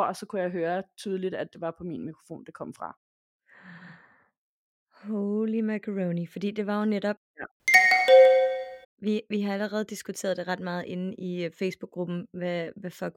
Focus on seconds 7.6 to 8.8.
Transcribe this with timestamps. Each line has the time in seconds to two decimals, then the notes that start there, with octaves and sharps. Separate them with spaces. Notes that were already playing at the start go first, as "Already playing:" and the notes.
7.68 C7
7.74 F#5 A#6 C#7
7.91 F#5
8.08 C5
8.25 C5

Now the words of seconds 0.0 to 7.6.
og så kunne jeg høre tydeligt, at det var på min mikrofon, det kom fra. Holy macaroni, fordi det var jo netop, Ja.